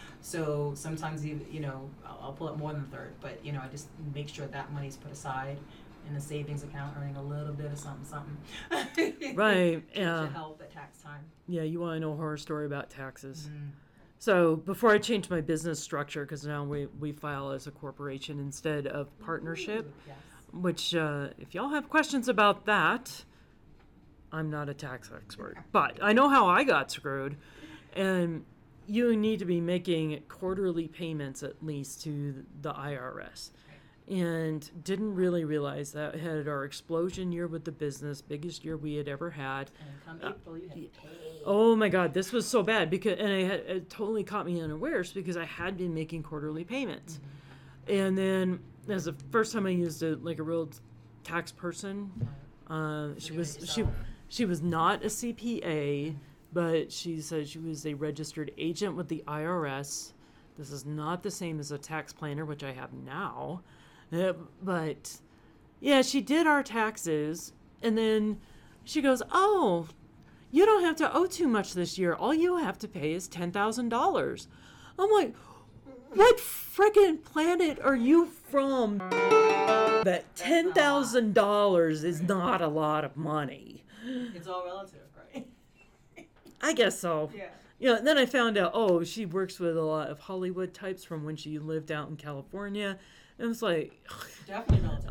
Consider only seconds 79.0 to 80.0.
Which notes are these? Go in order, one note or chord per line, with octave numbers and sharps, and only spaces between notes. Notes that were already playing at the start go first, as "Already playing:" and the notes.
Already playing: F#3
A#4
G3
A4
G3
G4
A3 A4
A4